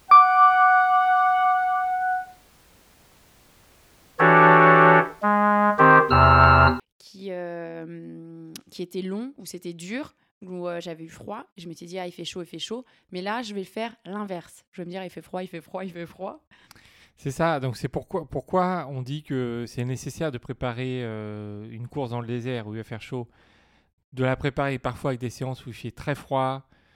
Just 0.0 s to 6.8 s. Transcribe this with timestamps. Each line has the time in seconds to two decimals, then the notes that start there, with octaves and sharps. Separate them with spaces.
0.11 F#5 D6
4.19 E3 D4 F#4 G4 A4 C#5
5.22 G#3
5.79 D#3 C4 G4 C5
6.10 E2 C3 E6 F6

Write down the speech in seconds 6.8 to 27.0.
qui euh, qui étaient longs où c'était dur où euh, j'avais eu froid. Je m'étais dit, ah, il fait chaud, il fait chaud. Mais là, je vais faire l'inverse. Je vais me dire, il fait froid, il fait froid, il fait froid. C'est ça, donc c'est pourquoi, pourquoi on dit que c'est nécessaire de préparer euh, une course dans le désert où il va faire chaud, de la préparer parfois avec des séances où il fait très froid.